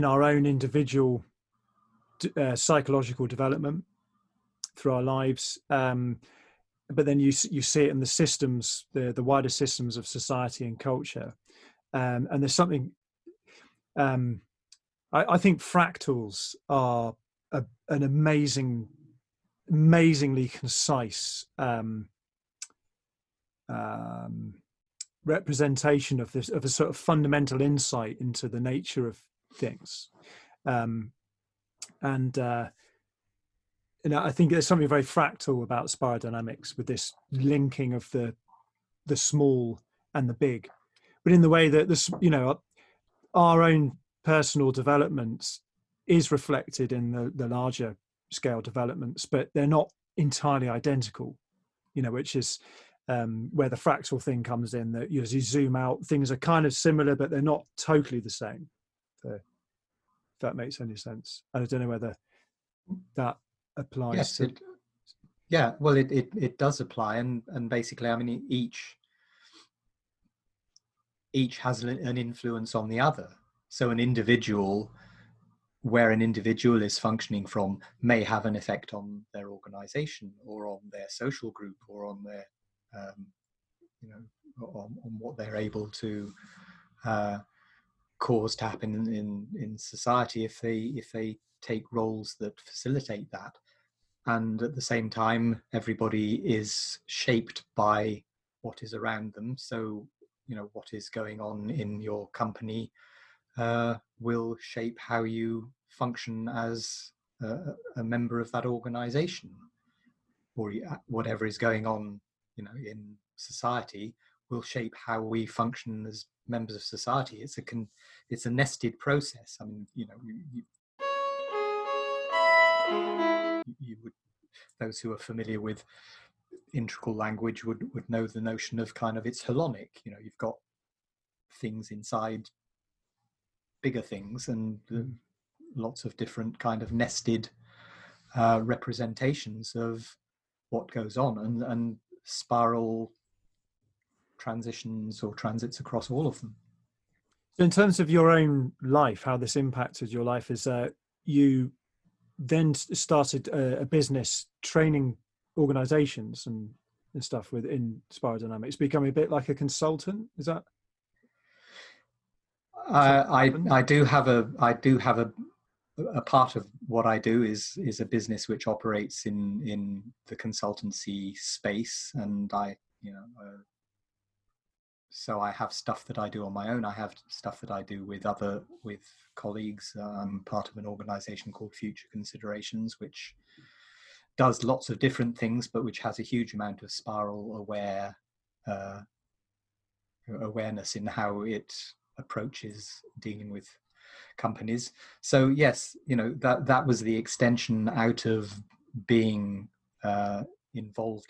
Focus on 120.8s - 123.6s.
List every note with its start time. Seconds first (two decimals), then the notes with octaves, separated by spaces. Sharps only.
121.00 C#5
121.50 G#4
121.87 C#5
122.32 E5 B5
122.87 G#3 F4
123.16 E4